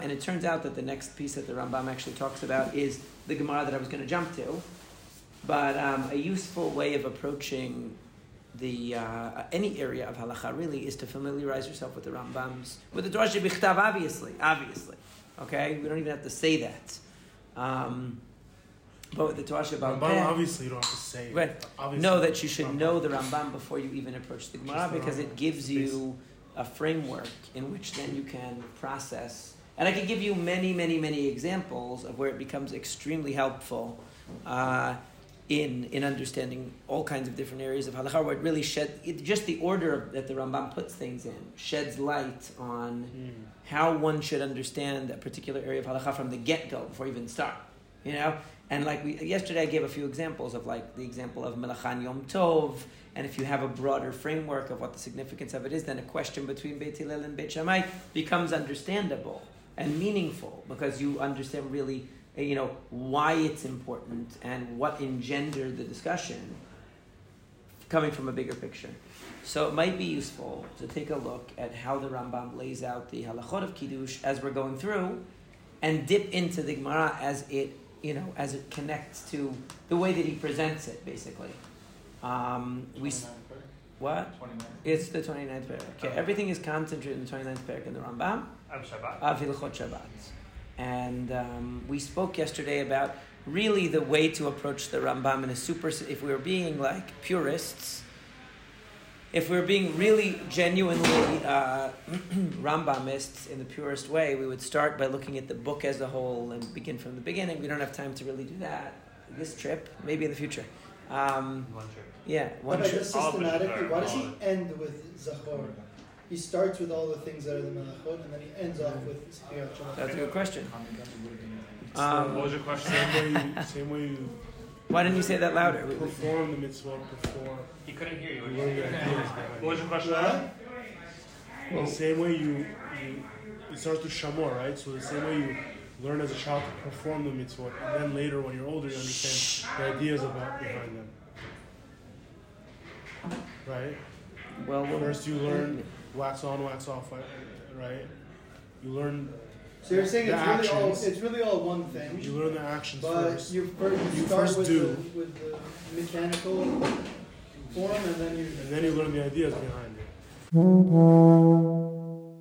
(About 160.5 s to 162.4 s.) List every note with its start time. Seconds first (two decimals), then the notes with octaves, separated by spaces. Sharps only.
160.52 E3
160.62 F#3
160.89 E3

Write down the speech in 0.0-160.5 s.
And it turns out that the next piece that the Rambam actually talks about is the Gemara that I was going to jump to. But um, a useful way of approaching the uh, any area of halacha really is to familiarize yourself with the Rambams, with the Torah Shebichtav, obviously, obviously. Okay, we don't even have to say that. Um, but with the Torah Shebal Rambam, obviously, you don't have to say. Right. Know that you should Rambam. know the Rambam before you even approach the Gemara the because it gives you a framework in which then you can process. And I can give you many, many, many examples of where it becomes extremely helpful uh, in in understanding all kinds of different areas of halakha, where it really shed it, just the order that the Rambam puts things in sheds light on hmm. how one should understand a particular area of halakha from the get go before you even start. You know, and like we yesterday, I gave a few examples of like the example of Melachan Yom Tov, and if you have a broader framework of what the significance of it is, then a question between Beit Hillel and Beit Shammai becomes understandable and meaningful because you understand really, you know, why it's important and what engendered the discussion coming from a bigger picture. So it might be useful to take a look at how the Rambam lays out the halachot of kiddush as we're going through, and dip into the Gemara as it you know as it connects to the way that he presents it, basically. Um, we what? It's the 29th parak. Okay, everything is concentrated in the 29th parak in the Rambam Of Shabbat. of Hilchot Shabbat. And um, we spoke yesterday about really the way to approach the Rambam in a super. If we were being like purists, if we were being really genuinely uh, Rambamists in the purest way, we would start by looking at the book as a whole and begin from the beginning. We don't have time to really do that this trip, maybe in the future. Um, One trip. yeah, one But trip. guess systematically, why does all he end with Zachor? He starts with all the things that are the Melachot, and then he ends off with Zechirat Shabbat. That's a good question. what Um, was your question? Same way, you, same way you why didn't you say that louder? We- we- perform the mitzvah before He couldn't hear you. you learn your ideas. What was your question? What? the same way you, you it starts with shamor, right? So the same way you learn as a child to perform the mitzvot, and then later when you're older, you understand the ideas about behind them. Right? Well, well, First, you learn wax on, wax off, right? right? You learn So you're saying The it's really all it's really all one thing, you learn the actions but first. you first you You start first with do. the, with the mechanical form, and then you. and then you learn the ideas behind it.